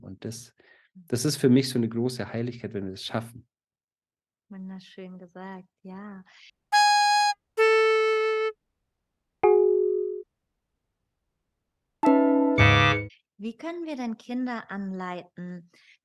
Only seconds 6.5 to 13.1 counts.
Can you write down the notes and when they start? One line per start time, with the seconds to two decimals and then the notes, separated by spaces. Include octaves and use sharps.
6.72 G#5
7.58 A4
9.43 F#4 G#4
12.03 C#4 D#4 B4 E5 A5
12.58 D#2 G#2 C#3 D6 C#7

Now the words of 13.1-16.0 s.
Wie können wir denn Kinder anleiten,